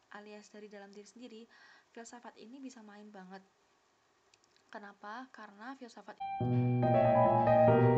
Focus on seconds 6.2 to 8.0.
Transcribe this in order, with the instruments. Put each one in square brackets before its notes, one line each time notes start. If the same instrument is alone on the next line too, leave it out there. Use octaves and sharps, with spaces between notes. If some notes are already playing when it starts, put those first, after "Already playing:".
Already playing: [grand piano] G5
B2
A#2 D#5 G5
C#5 E5
D#5 G5
G#5 B5
A#2 E5 G#5
D#5 G5
B2 G4 A#4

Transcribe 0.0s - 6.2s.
alias dari dalam diri sendiri filsafat ini bisa main banget. Kenapa? Karena filsafat